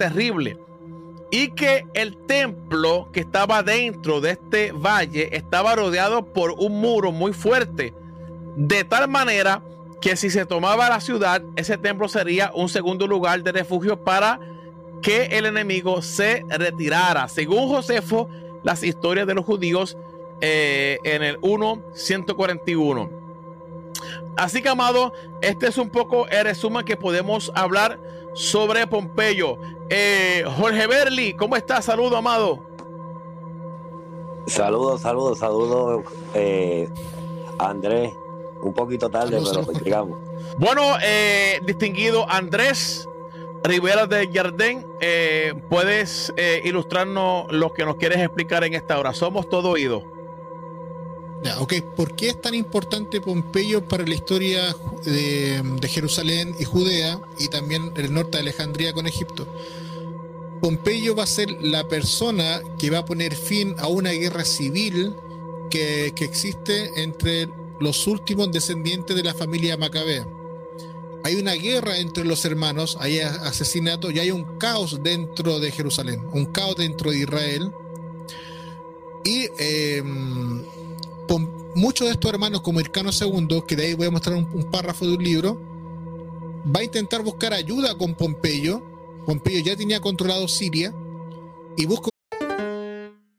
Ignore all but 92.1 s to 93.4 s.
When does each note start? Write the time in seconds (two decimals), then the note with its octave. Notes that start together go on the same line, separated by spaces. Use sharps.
92.32 A4
92.41 D4
92.50 G4
92.58 G#3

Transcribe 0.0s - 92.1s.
terrible y que el templo que estaba dentro de este valle estaba rodeado por un muro muy fuerte, de tal manera que si se tomaba la ciudad, ese templo sería un segundo lugar de refugio para que el enemigo se retirara. Según Josefo, las historias de los judíos eh, en el 1.141. Así que, amado, este es un poco el resumen que podemos hablar sobre Pompeyo. Eh, Jorge Berli, ¿cómo estás? Saludo, amado. Saludos, saludos, saludos, eh, Andrés. Un poquito tarde, pero pues, digamos. Bueno, eh, distinguido Andrés Rivera de Jardín, eh, ¿puedes ilustrarnos lo que nos quieres explicar en esta hora? Somos todo oído. Ok, ¿por qué es tan importante Pompeyo para la historia de, Jerusalén y Judea y también el norte de Alejandría con Egipto? Pompeyo va a ser la persona que va a poner fin a una guerra civil que, que existe entre los últimos descendientes de la familia Macabea. Hay una guerra entre los hermanos, hay asesinatos y hay un caos dentro de Jerusalén, un caos dentro de Israel. Y eh, muchos de estos hermanos, como Ircano II, que de ahí voy a mostrar un, párrafo de un libro, va a intentar buscar ayuda con Pompeyo. Pompeyo ya tenía controlado Siria y busca